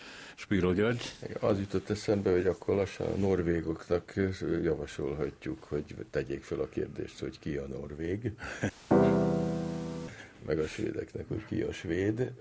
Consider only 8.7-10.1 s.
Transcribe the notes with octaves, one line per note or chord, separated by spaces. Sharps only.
E2 C3 G3 B3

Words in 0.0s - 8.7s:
Spiro György? Az jutott eszembe, hogy akkor lassan a norvégoknak javasolhatjuk, hogy tegyék fel a kérdést, hogy ki a norvég,